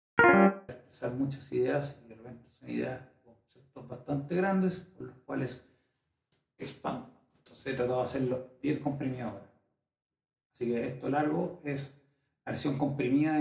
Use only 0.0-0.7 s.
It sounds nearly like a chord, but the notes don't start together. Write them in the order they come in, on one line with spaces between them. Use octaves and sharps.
A#4 F4 C#4 G3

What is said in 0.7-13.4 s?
expresar muchas ideas y de repente son ideas, conceptos bastante grandes por los cuales expando. Entonces he tratado de hacerlo bien comprimido ahora. Así que esto largo es la versión comprimida